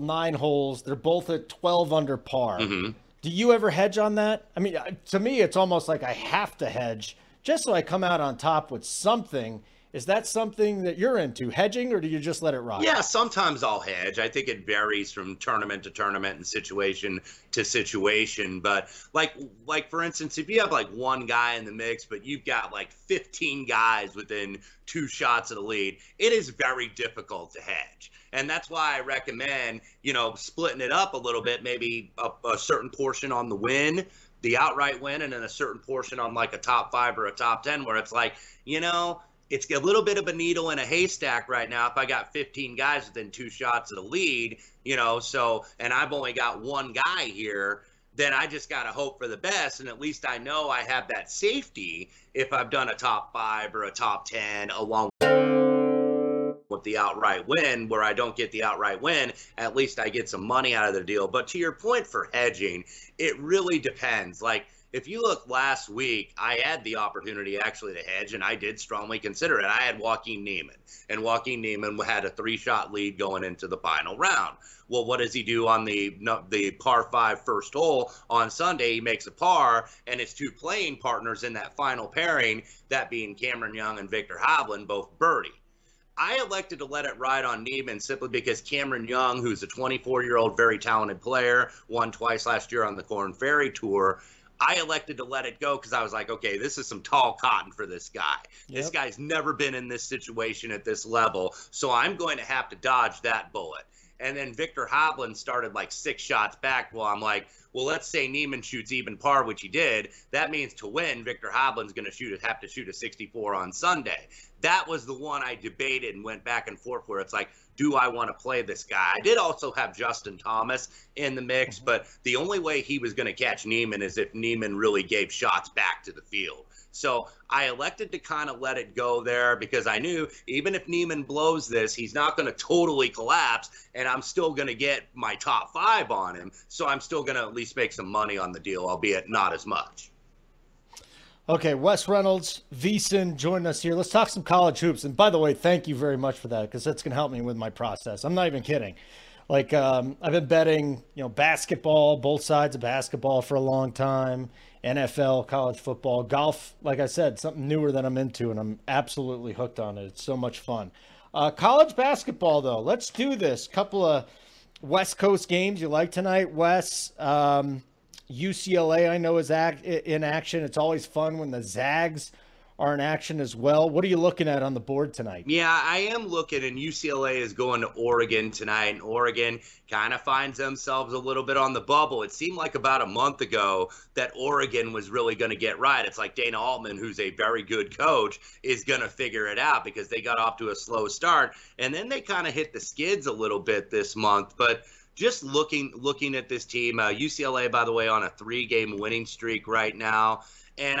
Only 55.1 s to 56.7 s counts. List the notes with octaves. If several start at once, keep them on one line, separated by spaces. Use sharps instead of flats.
D3 C4 F5